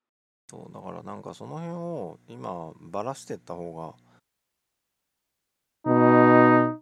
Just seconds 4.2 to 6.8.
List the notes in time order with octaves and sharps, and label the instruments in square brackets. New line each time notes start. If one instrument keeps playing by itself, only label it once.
[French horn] B2 [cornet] D#4